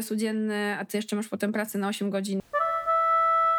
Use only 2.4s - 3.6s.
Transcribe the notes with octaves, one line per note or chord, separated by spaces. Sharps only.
D5
E5
E5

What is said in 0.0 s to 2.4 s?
codzienne, a ty jeszcze masz potem pracę na 8 godzin,